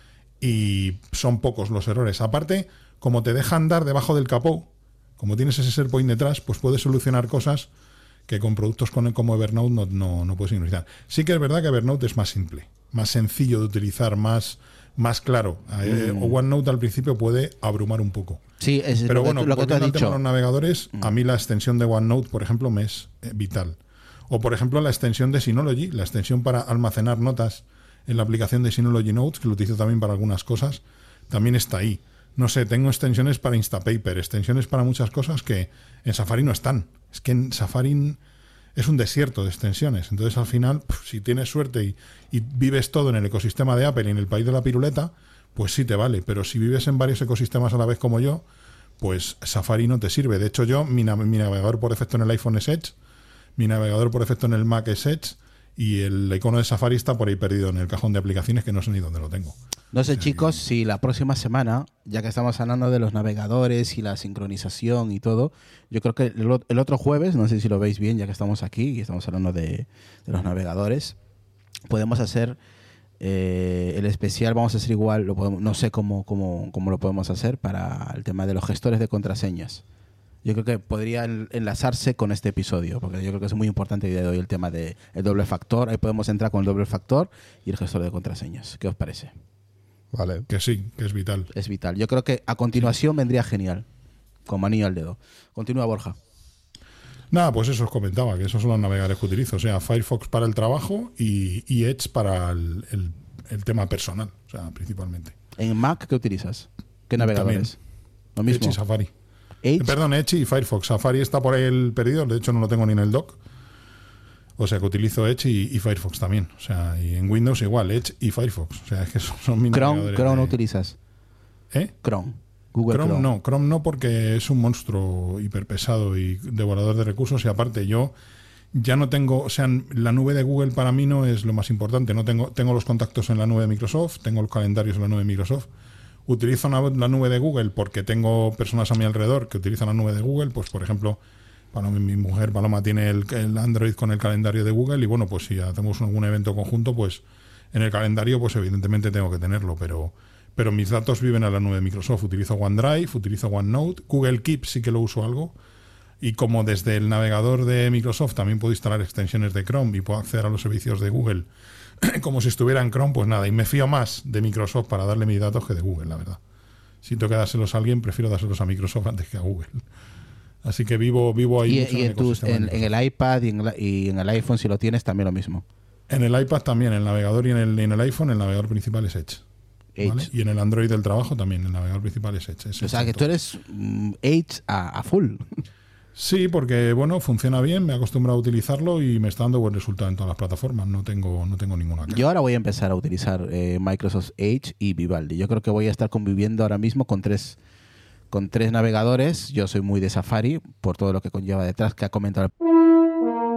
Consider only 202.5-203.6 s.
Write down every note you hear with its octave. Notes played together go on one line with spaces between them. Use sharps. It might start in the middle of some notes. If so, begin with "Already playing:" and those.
E4
A#3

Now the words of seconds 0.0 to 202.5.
y son pocos los errores. Aparte, como te deja andar debajo del capó, como tienes ese SharePoint detrás, pues puedes solucionar cosas que con productos como Evernote no, no, no puedes sincronizar. Sí que es verdad que Evernote es más simple, más sencillo de utilizar, más, más claro. Eh, Mm. o OneNote al principio puede abrumar un poco. Sí, es Pero lo, bueno, que, lo que tú has dicho. Mm. de los navegadores, a mí la extensión de OneNote, por ejemplo, me es eh, vital. O por ejemplo, la extensión de Synology, la extensión para almacenar notas en la aplicación de Synology Notes, que lo utilizo también para algunas cosas, también está ahí. No sé, tengo extensiones para Instapaper, extensiones para muchas cosas que en Safari no están. Es que en Safari es un desierto de extensiones. Entonces, al final, si tienes suerte y, vives todo en el ecosistema de Apple y en el país de la piruleta, pues sí te vale. Pero si vives en varios ecosistemas a la vez como yo, pues Safari no te sirve. De hecho, yo, mi, mi navegador por defecto en el iPhone es Edge, mi navegador por defecto en el Mac es Edge, y el icono de Safari está por ahí perdido en el cajón de aplicaciones que no sé ni dónde lo tengo. No sé, chicos, si la próxima semana, ya que estamos hablando de los navegadores y la sincronización y todo, yo creo que el, otro jueves, no sé si lo veis bien, ya que estamos aquí y estamos hablando de, de los navegadores, podemos hacer eh, el especial, vamos a hacer igual, lo podemos, no sé cómo, cómo, cómo lo podemos hacer para el tema de los gestores de contraseñas. Yo creo que podría en- enlazarse con este episodio, porque yo creo que es muy importante el día de hoy el tema del doble factor. Ahí podemos entrar con el doble factor y el gestor de contraseñas. ¿Qué os parece? Vale. Que sí, que es vital. es vital. Yo creo que a continuación vendría genial, como anillo al dedo. Continúa Borja. Nada, pues eso os comentaba, que esos son los navegadores que utilizo. O sea, Firefox para el trabajo y, y Edge para el, el- el tema personal, o sea, principalmente. En Mac, ¿qué utilizas? ¿Qué navegadores? Lo mismo. Edge y Safari. Edge. Perdón, Edge y Firefox. Safari está por ahí el perdido, de hecho no lo tengo ni en el dock. O sea que utilizo Edge y, y Firefox también. O sea, y en Windows igual, Edge y Firefox. O sea, es que son, son mis Chrome, Chrome no utilizas. ¿Eh? Chrome. Google Chrome, Chrome. no, Chrome no porque es un monstruo hiperpesado y devorador de recursos y aparte yo ya no tengo, o sea, la nube de Google para mí no es lo más importante, no tengo tengo los contactos en la nube de Microsoft, tengo los calendarios en la nube de Microsoft. Utilizo una- la nube de Google porque tengo personas a mi alrededor que utilizan la nube de Google, pues por ejemplo, Paloma, mi mujer Paloma tiene el, el Android con el calendario de Google y bueno, pues si hacemos algún evento conjunto, pues en el calendario pues evidentemente tengo que tenerlo, pero pero mis datos viven en la nube de Microsoft. Utilizo OneDrive, utilizo OneNote, Google Keep sí que lo uso algo. Y como desde el navegador de Microsoft también puedo instalar extensiones de Chrome y puedo acceder a los servicios de Google como si estuviera en Chrome, pues nada, y me fío más de Microsoft para darle mis datos que de Google, la verdad. Si tengo que dárselos a alguien, prefiero dárselos a Microsoft antes que a Google. Así que vivo, vivo ahí. Y, mucho y en en, tus- en, en el iPad y en, la- y en el iPhone, si lo tienes, también lo mismo. En el iPad también, el navegador y en el, en el iPhone, el navegador principal es Edge. Edge. ¿vale? Y en el Android del trabajo también, el navegador principal es Edge. es O sea, que tú eres mm, Edge a, a full. Sí, porque bueno, funciona bien, me he acostumbrado a utilizarlo y me está dando buen resultado en todas las plataformas. No tengo, no tengo ninguna queja. Yo ahora voy a empezar a utilizar eh, Microsoft Edge y Vivaldi. Yo creo que voy a estar conviviendo ahora mismo con tres con tres navegadores. Yo soy muy de Safari por todo lo que conlleva detrás que ha comentado al